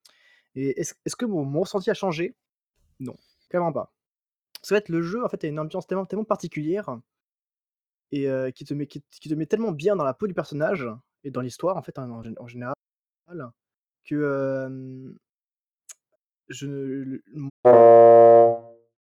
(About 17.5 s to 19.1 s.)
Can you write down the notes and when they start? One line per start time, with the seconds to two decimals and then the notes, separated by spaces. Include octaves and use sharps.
17.65 B2
17.72 A#2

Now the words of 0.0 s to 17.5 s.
Et est-ce que mon, mon ressenti a changé? Non, clairement pas. Ça va être le jeu, en fait, a une ambiance tellement, particulière et euh, qui, te met, qui, te met tellement bien dans la peau du personnage et dans l'histoire, en fait, en, en gé- en général, que euh, je, ne-